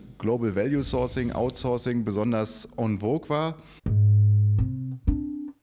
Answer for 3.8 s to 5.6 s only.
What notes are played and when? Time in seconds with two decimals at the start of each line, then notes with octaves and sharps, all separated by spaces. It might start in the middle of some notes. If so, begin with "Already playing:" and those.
3.86 G#2
4.58 C3
5.07 C4 D4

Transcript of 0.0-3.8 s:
Global Value Sourcing, Outsourcing besonders on vogue war.